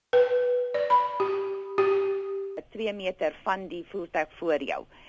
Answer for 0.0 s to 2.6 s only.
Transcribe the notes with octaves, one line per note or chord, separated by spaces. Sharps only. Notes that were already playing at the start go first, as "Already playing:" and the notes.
B4
D5
B5
G4
G4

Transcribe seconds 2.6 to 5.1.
2 meter van die voertuig voor jou.